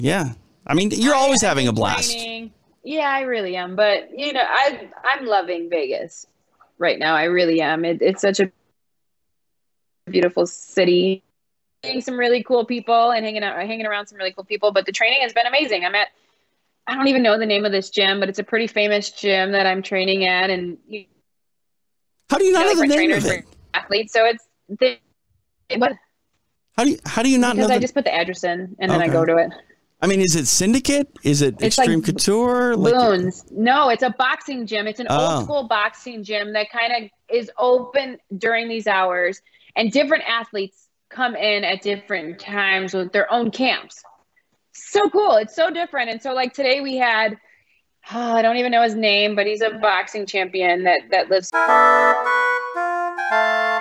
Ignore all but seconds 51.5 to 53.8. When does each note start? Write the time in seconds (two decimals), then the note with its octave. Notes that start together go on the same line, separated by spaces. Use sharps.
51.54 E4 A#4 G#5
51.68 B3 D4 A4 E5
52.25 B4 C#6
52.75 F4
53.18 G5 G#5
53.31 A3 F5 A5 C6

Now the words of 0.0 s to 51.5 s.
Yeah, I mean, you're always I- I've having a blast. training. Yeah, I really am. But you know, I I'm loving Vegas right now. I really am. It, it's such a beautiful city. Seeing some really cool people and hanging out, hanging around some really cool people. But the training has been amazing. I'm at. I don't even know the name of this gym, but it's a pretty famous gym that I'm training at, and you How do you not know, know the name of it? athletes. So it's the, what How do you how do you not because know? I The, just put the address in and then I go to it. I mean, is it Syndicate? Is it It's like Extreme Couture? Like, Boons. No, it's a boxing gym. It's an Oh. old school boxing gym that kind of is open during these hours, and different athletes come in at different times with their own camps. So cool. It's so different. And so, like today, we had. oh, I don't even know his name, but he's a boxing champion that that lives